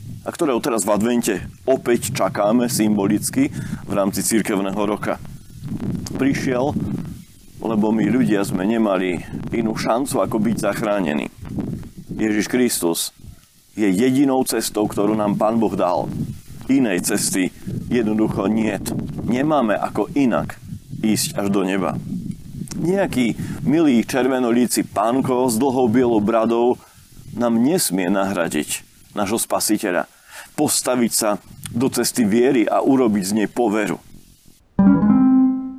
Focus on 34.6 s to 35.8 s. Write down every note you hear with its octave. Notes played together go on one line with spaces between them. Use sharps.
G3
C#4
E3
G#3
C4